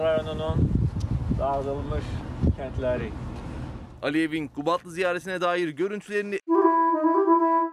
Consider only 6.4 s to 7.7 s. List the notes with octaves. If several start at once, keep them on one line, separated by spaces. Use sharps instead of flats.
E4
G4
E4
D#4
E4
G4
E4
E4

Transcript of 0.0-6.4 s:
rayonunun dağıdılmış kəndləri. Aliyev'in Kubatlı ziyaretine dair görüntülerini